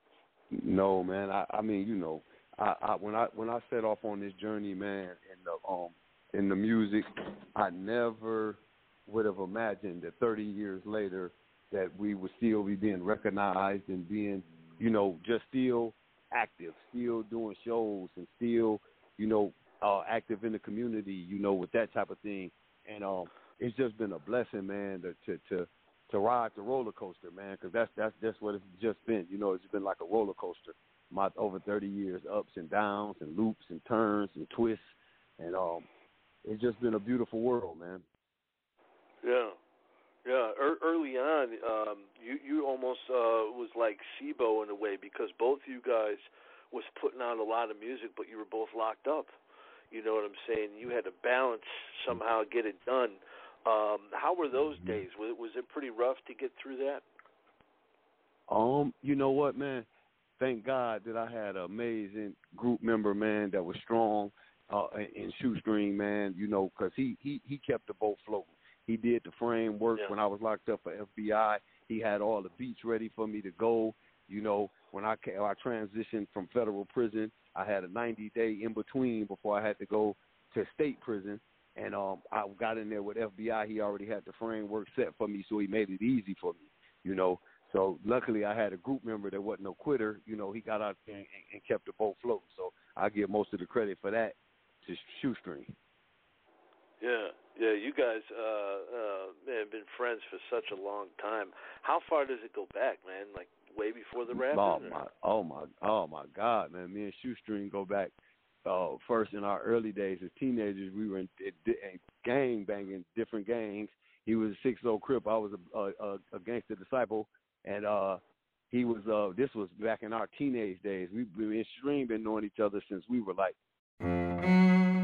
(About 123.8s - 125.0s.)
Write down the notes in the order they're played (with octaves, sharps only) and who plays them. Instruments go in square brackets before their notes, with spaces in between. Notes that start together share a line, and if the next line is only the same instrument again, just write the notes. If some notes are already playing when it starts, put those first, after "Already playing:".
[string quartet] F2
F#3